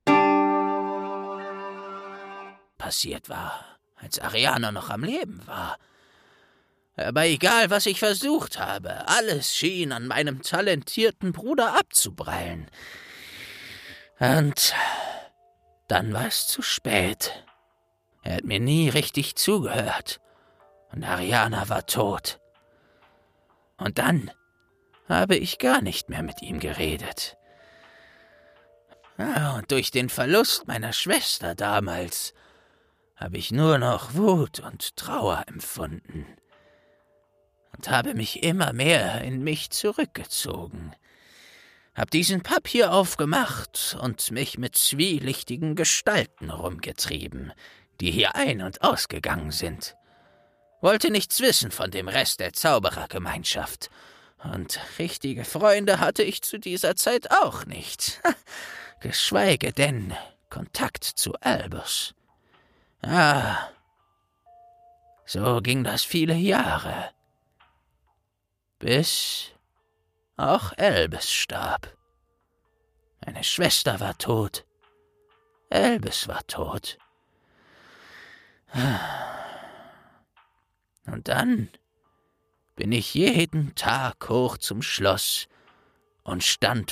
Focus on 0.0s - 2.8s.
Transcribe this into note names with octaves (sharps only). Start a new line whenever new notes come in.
G3 D4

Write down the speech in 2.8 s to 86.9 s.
passiert war, als Ariana noch am Leben war. Aber egal, was ich versucht habe, alles schien an meinem talentierten Bruder abzuprallen. Und dann war es zu spät. Er hat mir nie richtig zugehört. Und Ariana war tot. Und dann habe ich gar nicht mehr mit ihm geredet. Und durch den Verlust meiner Schwester damals habe ich nur noch Wut und Trauer empfunden und habe mich immer mehr in mich zurückgezogen. Hab diesen Papier aufgemacht und mich mit zwielichtigen Gestalten rumgetrieben, die hier ein- und ausgegangen sind wollte nichts wissen von dem Rest der Zauberergemeinschaft. Und richtige Freunde hatte ich zu dieser Zeit auch nicht. Geschweige denn Kontakt zu Albus. Ah, so ging das viele Jahre. Bis auch Elbes starb. Meine Schwester war tot. Elbes war tot. Ah. Und dann bin ich jeden Tag hoch zum Schloss und stand